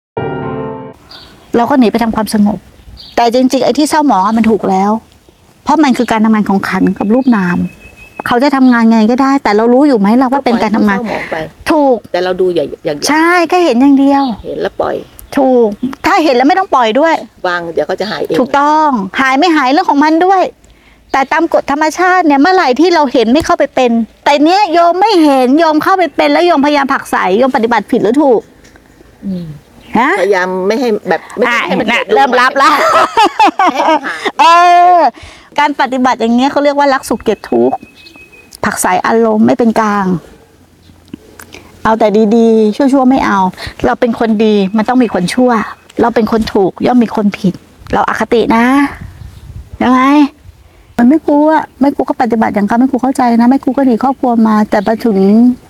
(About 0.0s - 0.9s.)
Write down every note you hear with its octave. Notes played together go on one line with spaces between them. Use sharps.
D2 C3 F#3 G4 A#4
A3 C4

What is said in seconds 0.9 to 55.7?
เราก็หนีไปทำความสงบแต่จริงๆไอ้ที่เศร้าหมองอะมันถูกแล้วเพราะมันคือการทำงานของขันกับรูปนามเขาจะทำงานไงก็ได้ แต่เรารู้อยู่ไหมเราว่าเป็นการทำงานเศร้หมองไปถูกแต่เราดูอย่าอย่าอย่าใช่แค่เห็นอย่างเดียว เห็นแล้วปล่อยถูกถ้าเห็นแล้วไม่ต้องปล่อยด้วยวางเดี๋ยวก็จะหายเองถูกต้องหายไม่หายเรื่องของมันด้วยแต่ตามกฎธรรมชาติเนี่ยเมื่อไหร่ที่เราเห็นไม่เข้าไปเป็นแต่เนี้ยโยมไม่เห็นโยมเข้าไปเป็นแล้วโยมพยายามผลักใสโยมปฏิบัติผิดหรือถูกอืมฮะพยายามไม่ให้แบบไม่อะให้มันน่ะกิดเริ่มรับแล้วให้มันหายเออการปฏิบัติอย่างเงี้ยเขาเรียกว่ารักสุขเกลียดทุกข์ผลักใสอารมณ์ไม่เป็นกลางเอาแต่ดีๆ ชั่วๆไม่เอาเราเป็นคนดีมันต้องมีคนชั่วเราเป็นคนถูกย่อมมีคนผิดเราอคตินะยังไงมันไม่กลัวไม่กลัวก็ปฏิบัติอย่างเขาไม่กลัวเข้าใจนะ ไม่กลัวก็หนีครอบครัวมา แต่มาถึง